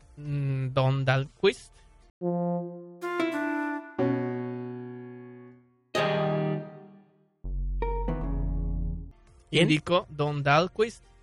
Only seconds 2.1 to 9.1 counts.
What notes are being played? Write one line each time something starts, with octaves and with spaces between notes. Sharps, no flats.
F3
F4
E4
D4
B2 C#4
D#3 G3 G#4 D#5
F#1
A#4
D#3 E3 B3
F#1 E2 C#3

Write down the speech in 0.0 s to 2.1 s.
mm, Don Dalquist